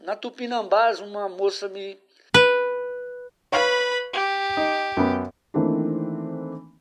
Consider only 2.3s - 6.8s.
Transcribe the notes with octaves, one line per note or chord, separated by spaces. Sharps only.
B4
B4 C#5 F5 B5
G4
D#4
F#2 B3
D#3 E3 A3 A#3 C4 D4